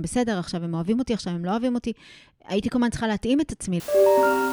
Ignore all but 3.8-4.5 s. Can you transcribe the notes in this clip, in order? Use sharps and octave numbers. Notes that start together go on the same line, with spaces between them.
D5
G4
A#5
C4
F6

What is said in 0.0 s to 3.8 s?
בסדר, עכשיו הם אוהבים אותי, עכשיו הם לא אוהבים אותי. הייתי כל הזמן צריכה להתאים את עצמי